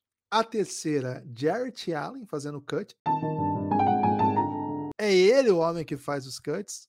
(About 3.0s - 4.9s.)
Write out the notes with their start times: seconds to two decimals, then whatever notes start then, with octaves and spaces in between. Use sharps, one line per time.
3.06 D#3 A5
3.22 D#3
3.38 G2
3.55 G2
3.71 G#2 G#5
3.79 G5
3.87 G#2 F#5
4.03 G#2 G#5
4.19 G#2 A5
4.36 D3 A#5
4.52 D3
4.68 D3